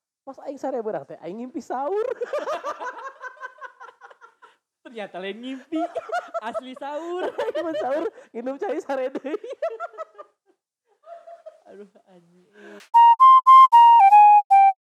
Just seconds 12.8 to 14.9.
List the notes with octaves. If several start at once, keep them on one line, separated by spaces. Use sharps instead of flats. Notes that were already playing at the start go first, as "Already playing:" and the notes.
A#5
C6
C6
A#5
G5
G#5
G5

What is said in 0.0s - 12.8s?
Pas aing sare beurang teh aing ngimpi sahur. Ternyata lain ngimpi. Asli sahur. mun sahur nginum cai sare deui. Aduh anjing.